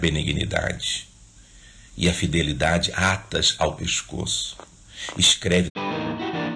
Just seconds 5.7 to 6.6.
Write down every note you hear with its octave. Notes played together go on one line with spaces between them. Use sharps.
D3 G3 G4 B4
E2 A2 A#3 D#4 A#4
E4 F#4 G4
E3 A#3 D4 A#4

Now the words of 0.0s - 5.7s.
benignidade e a fidelidade atas ao pescoço. Escreve